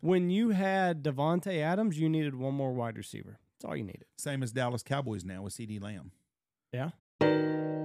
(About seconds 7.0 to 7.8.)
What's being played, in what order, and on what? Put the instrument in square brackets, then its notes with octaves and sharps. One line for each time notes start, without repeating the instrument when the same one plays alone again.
[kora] D#3 [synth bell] F#4 B4 D5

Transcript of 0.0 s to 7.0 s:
when you had Davante Adams, you needed one more wide receiver. That's all you needed. Same as Dallas Cowboys now with CeeDee Lamb. Yeah.